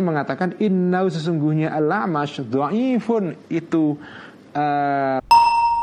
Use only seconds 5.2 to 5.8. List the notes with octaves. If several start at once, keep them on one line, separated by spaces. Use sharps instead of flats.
A#5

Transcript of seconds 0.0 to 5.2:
mengatakan innahu sesungguhnya al-amash itu uh,